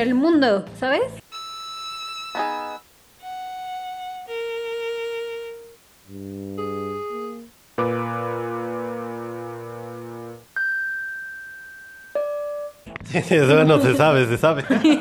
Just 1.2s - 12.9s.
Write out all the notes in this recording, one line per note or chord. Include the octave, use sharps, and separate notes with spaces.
E6
B3 D#4 G#4
F#5
A#4
G2
G#4
A#3
A#2 B4 D6
G6
D5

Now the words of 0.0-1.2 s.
el mundo, ¿sabes?